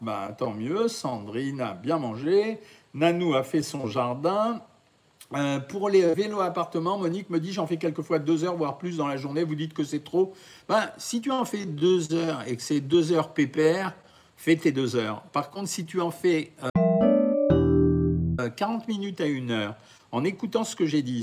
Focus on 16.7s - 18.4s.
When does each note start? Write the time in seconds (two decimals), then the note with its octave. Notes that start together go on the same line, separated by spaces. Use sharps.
16.75 F3 G3 A#4 E5
17.01 A3 B3 D4 C#5 D5
17.50 E2 B2 E3 D4 E4 G4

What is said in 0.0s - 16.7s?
Bah, tant mieux. Sandrine a bien mangé. Nanou a fait son jardin. Euh, pour les vélos appartements, Monique me dit j'en fais quelquefois deux heures, voire plus dans la journée. Vous dites que c'est trop. Ben, si tu en fais deux heures et que c'est deux heures pépère, fais tes deux heures. Par contre, si tu en fais